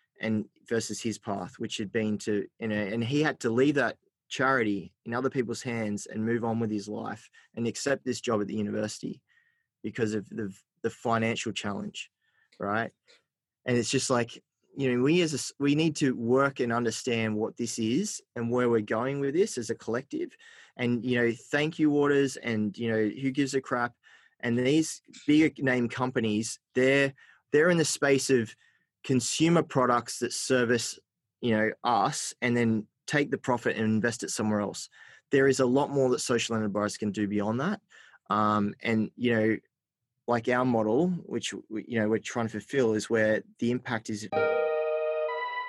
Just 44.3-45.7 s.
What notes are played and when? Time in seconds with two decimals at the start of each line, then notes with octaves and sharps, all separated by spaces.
44.32 A#4 D#5 G5
45.28 B5